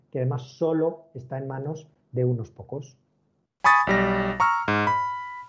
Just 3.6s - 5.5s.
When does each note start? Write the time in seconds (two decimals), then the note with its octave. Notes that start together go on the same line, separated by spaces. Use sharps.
3.64 G#5 B5 C#6 D#6 A6
3.87 B1 G3 A#6
4.40 A#5 C#6 E6 F6
4.68 G#2
4.87 B5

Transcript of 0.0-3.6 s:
que además solo está en manos de unos pocos.